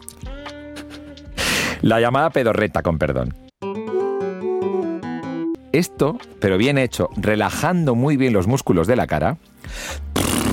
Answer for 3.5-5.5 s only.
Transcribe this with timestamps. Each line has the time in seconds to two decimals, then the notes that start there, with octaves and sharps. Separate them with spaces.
3.62 G3
3.75 A3
3.87 B3 F#4
4.00 C4 G4
4.20 F#3
4.41 A3 F#4
4.62 G3
4.71 F#4
4.82 F#3 E4
5.03 E3 B3
5.23 E3 C4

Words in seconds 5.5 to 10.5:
Esto, pero bien hecho, relajando muy bien los músculos de la cara,